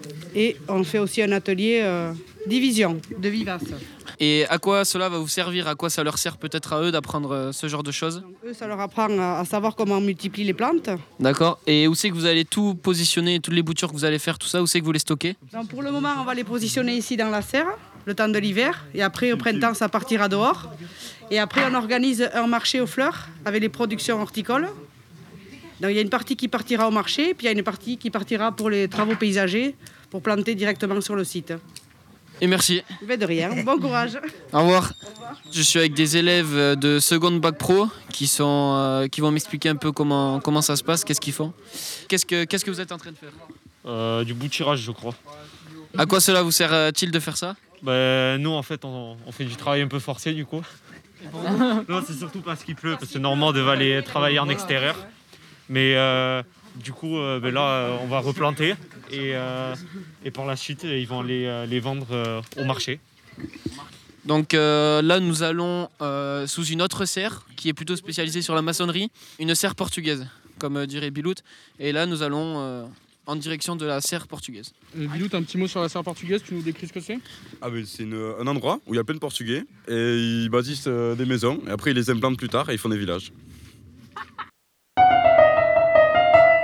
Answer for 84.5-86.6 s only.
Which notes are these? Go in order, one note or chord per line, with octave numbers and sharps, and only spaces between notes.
F#5
F5
E5
D#5
E5
E5
D#5
F5
E5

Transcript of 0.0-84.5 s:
et on fait aussi un atelier euh, division de vivaces. Et à quoi cela va vous servir? À quoi ça leur sert peut-être à eux d'apprendre euh, ce genre de choses? Eux ça leur apprend à, à savoir comment on multiplie les plantes. D'accord. Et où c'est que vous allez tout positionner, toutes les boutures que vous allez faire, tout ça, où c'est que vous les stockez? Donc pour le moment on va les positionner ici dans la serre, le temps de l'hiver, et après au printemps ça partira dehors. Et après on organise un marché aux fleurs avec les productions horticoles. Donc il y a une partie qui partira au marché, puis il y a une partie qui partira pour les travaux paysagers, pour planter directement sur le site. Et merci. Mais de rien, bon courage. Au revoir. Je suis avec des élèves euh, de seconde bac pro qui, sont, euh, qui vont m'expliquer un peu comment, comment ça se passe, qu'est-ce qu'ils font. Qu'est-ce que, qu'est-ce que vous êtes en train de faire? Euh, du bouturage, je crois. À quoi cela vous sert-il de faire ça? Ben, nous, en fait, on, on fait du travail un peu forcé, du coup. non, c'est surtout parce qu'il pleut, parce que normalement, on devait aller travailler en extérieur. Mais euh, du coup, euh, ben là, on va replanter et, euh, et par la suite, ils vont aller euh, les vendre euh, au marché. Donc euh, là, nous allons euh, sous une autre serre qui est plutôt spécialisée sur la maçonnerie, une serre portugaise, comme euh, dirait Bilout. Et là, nous allons euh, en direction de la serre portugaise. Euh, Bilou, t'as un petit mot sur la serre portugaise, tu nous décris ce que c'est? Ah ben, c'est un endroit où il y a plein de Portugais et ils bâtissent euh, des maisons et après ils les implantent plus tard et ils font des villages.